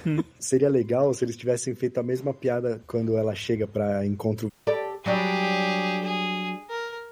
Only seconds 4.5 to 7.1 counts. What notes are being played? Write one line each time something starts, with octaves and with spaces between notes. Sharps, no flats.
G4 A4 D5
F#3 G3 D4 G4 G#4
G#4
A#4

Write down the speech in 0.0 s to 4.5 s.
seria legal se eles tivessem feito a mesma piada quando ela chega pra encontro o